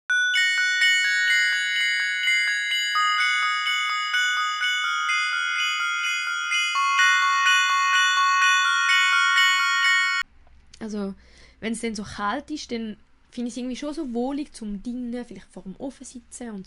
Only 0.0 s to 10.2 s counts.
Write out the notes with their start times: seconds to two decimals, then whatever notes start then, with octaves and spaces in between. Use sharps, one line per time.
0.10 F#6
0.34 A#6 C#7 F#7
0.58 F#6
0.81 A#6 C#7 F#7
1.04 G#6
1.28 C7 F#7
1.53 G#6
1.76 C7 F#7
2.00 G#6
2.23 C7 F#7
2.48 G#6
2.71 C7 F#7
2.95 D#6
3.18 F#6 C#7 F#7
3.43 D#6
3.66 F#6 C#7 F#7
3.90 D#6
4.14 F#6 C#7 F#7
4.37 D#6
4.61 F#6 C#7 F#7
4.84 F6
5.09 C7 D#7 F#7
5.33 F6
5.56 C7 D#7 F#7
5.80 F6
6.04 C7 D#7 F#7
6.27 F6
6.51 C7 D#7 F#7
6.75 C#6
6.98 F#6 A#6 D#7 F#7
7.22 C#6
7.46 F#6 A#6 D#7 F#7
7.70 C#6
7.93 F#6 A#6 D#7 F#7
8.17 C#6
8.42 F#6 A#6 D#7 F#7
8.65 F6
8.89 A#6 C#7 F#7
9.13 F6
9.36 A#6 C#7 F#7
9.59 F6
9.83 A#6 C#7 F#7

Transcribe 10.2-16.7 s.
Also, wenn es dann so kalt ist, dann finde ich es irgendwie schon so wohlig zum Dinnen, vielleicht vor dem Ofen sitzen und